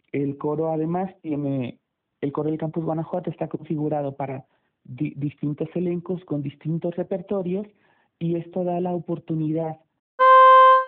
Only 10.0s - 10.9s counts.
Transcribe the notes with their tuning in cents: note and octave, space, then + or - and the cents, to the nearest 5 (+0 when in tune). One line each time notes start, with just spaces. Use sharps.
C5 -5